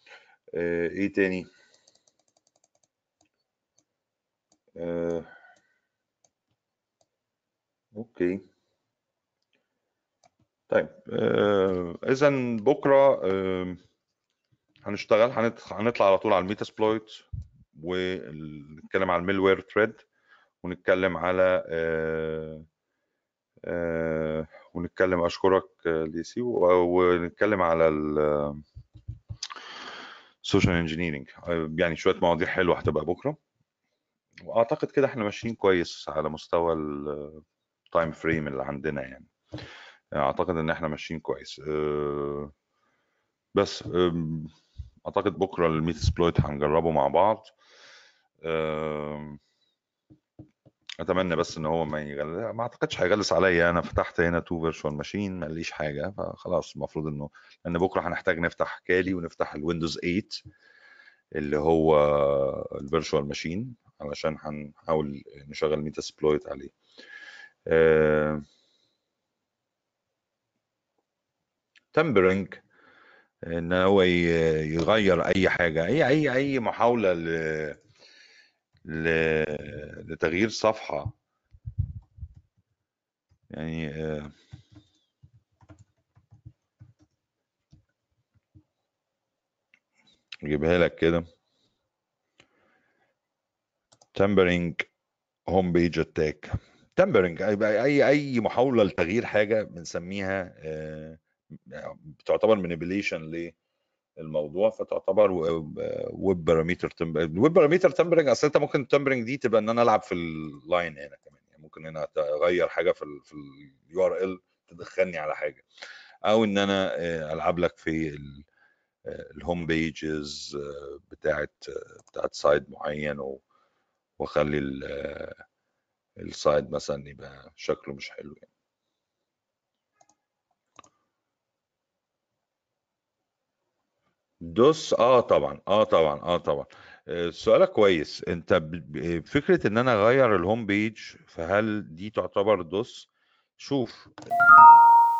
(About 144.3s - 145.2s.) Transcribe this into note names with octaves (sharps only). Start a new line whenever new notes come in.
F5
F6
D#6
A#5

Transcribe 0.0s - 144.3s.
إيه تاني؟ okay. طيب آه اذا بكرة آه هنشتغل هنطلع على طول على ال Metasploit ونتكلم على ال malware threat ونتكلم على آه، آه، ونتكلم أشكرك آه، ليسي و- ونتكلم على ال social engineering يعني شوية مواضيع حلوة هتبقى بكرة. وأعتقد كده إحنا ماشيين كويس على مستوى ال time frame اللي عندنا يعني. أعتقد إن إحنا ماشيين كويس. آه، بس آم، أعتقد بكرة ال Metasploit هنجربه مع بعض. آم، أتمنى بس إن هو ما يغل... ما أعتقدش هيغلس عليا. أنا فتحت هنا two virtual machine ما ليش حاجة فخلاص المفروض إنه لأن بكرة هنحتاج نفتح Kali ونفتح ال Windows 8 اللي هو ال virtual machine علشان هنحاول نشغل Metasploit عليه. tampering إن هو يغير أي حاجة أي أي أي محاولة ل... ل... لتغيير صفحة. يعني آه، اجيبها لك كده. tampering home page attack. tampering أي أي محاولة لتغيير حاجة بنسميها آه، بتعتبر manipulation للموضوع فتعتبر web parameter ال web parameter tampering أصل أنت ممكن ال tampering دي تبقى إن أنا ألعب في ال line هنا كمان يعني ممكن هنا أغير حاجة في ال في ال URL تدخلني على حاجة أو إن أنا آه، ألعب لك في ال- آه، ال home pages بتاعت بتاعت site معين وأخلي ال site مثلا يبقى شكله مش حلو يعني. DoS آه طبعا آه طبعا آه طبعا. آه، سؤالك كويس. أنت فكرة إن أنا أغير ال home page فهل دي تعتبر DoS؟ شوف